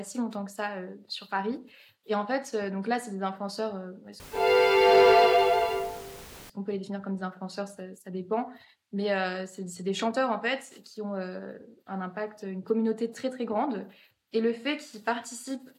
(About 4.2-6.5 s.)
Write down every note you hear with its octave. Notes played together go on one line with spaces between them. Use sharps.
G4 A4 B4 F5